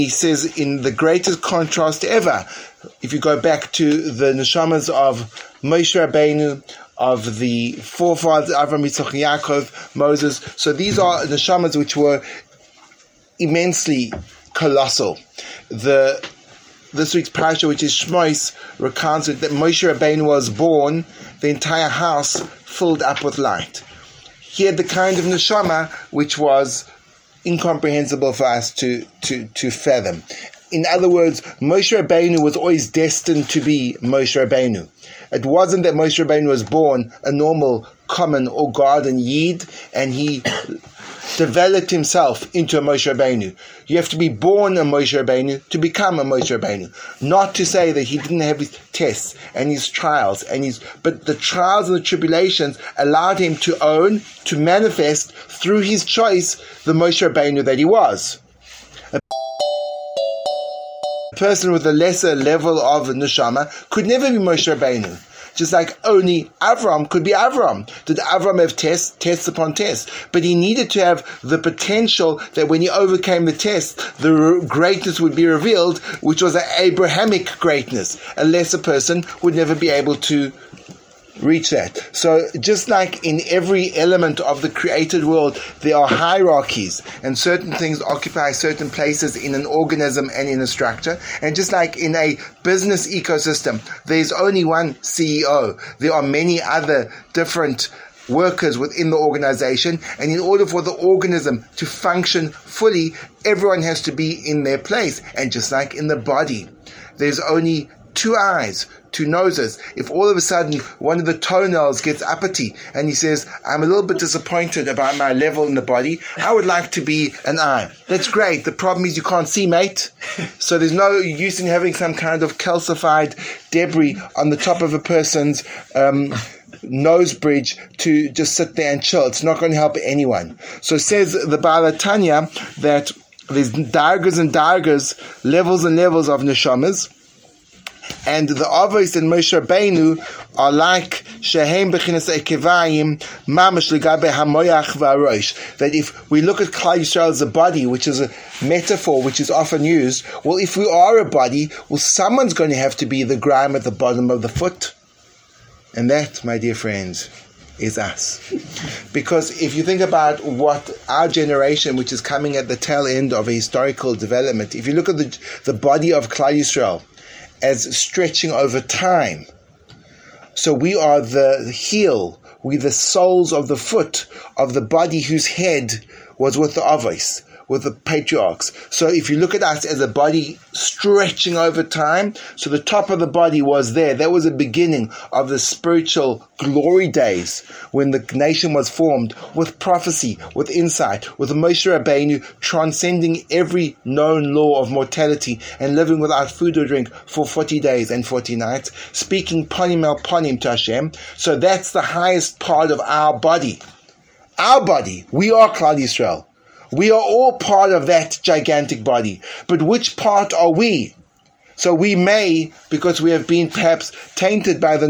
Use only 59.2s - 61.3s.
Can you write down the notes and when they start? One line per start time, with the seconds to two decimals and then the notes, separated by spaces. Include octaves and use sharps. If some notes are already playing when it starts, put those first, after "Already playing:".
59.31 E5 G5
59.60 D5 F#5
60.17 C#5 E5
60.46 D5 F#5
61.03 D5 F#5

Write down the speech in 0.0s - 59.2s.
he says, in the greatest contrast ever, if you go back to the neshamas of Moshe Rabbeinu, of the forefathers, Avram, Yitzchak, Yaakov, Moses. So these are the neshamas which were immensely colossal. The this week's parasha, which is Shmois, recounts that Moshe Rabbeinu was born, the entire house filled up with light. He had the kind of neshama which was incomprehensible for us to, to, to fathom. In other words, Moshe Rabbeinu was always destined to be Moshe Rabbeinu. It wasn't that Moshe Rabbeinu was born a normal, common, or garden yid, and he developed himself into a Moshe Rabbeinu. You have to be born a Moshe Rabbeinu to become a Moshe Rabbeinu. Not to say that he didn't have his tests and his trials and his, but the trials and the tribulations allowed him to own, to manifest through his choice the Moshe Rabbeinu that he was. A